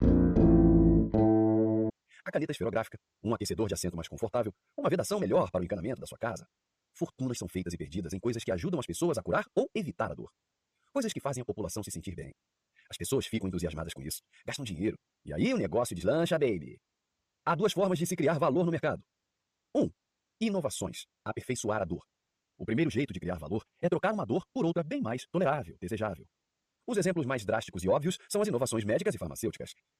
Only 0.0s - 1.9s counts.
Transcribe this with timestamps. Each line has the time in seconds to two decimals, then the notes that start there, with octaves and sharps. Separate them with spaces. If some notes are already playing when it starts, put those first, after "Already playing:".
0.02 A#1 F2
0.36 A1 F2 A2
1.14 A2